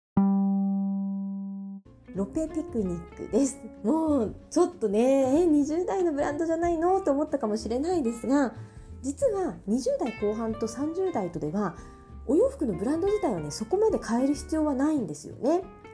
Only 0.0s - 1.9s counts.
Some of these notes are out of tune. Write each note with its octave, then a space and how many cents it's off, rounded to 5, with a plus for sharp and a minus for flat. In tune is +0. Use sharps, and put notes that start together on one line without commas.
G3 +0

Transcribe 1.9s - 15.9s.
ロペピクニックです。もうちょっとねえ20代のブランドじゃないのと思ったかもしれないですが 実は20代後半と30代とでは お洋服のブランド自体はねそこまで変える必要はないんですよね。